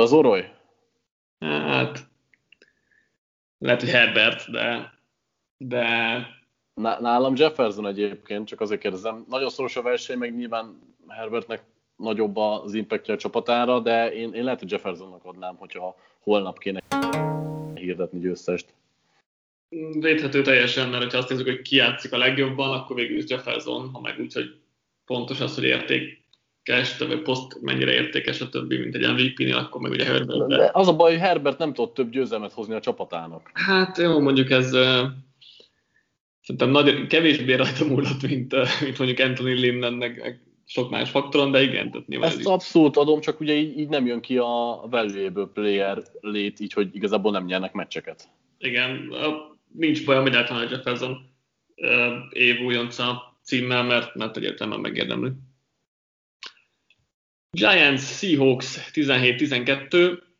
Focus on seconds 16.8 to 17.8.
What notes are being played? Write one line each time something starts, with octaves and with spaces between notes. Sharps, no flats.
C#4
A#3
D#3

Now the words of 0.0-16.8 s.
az oroly? Hát, lehet, hogy Herbert, de, de... Nálam Jefferson egyébként, csak azért kérdezem. Nagyon szoros a verseny, meg nyilván Herbertnek nagyobb az impactja a csapatára, de én, én lehet, hogy Jeffersonnak adnám, hogyha holnap kéne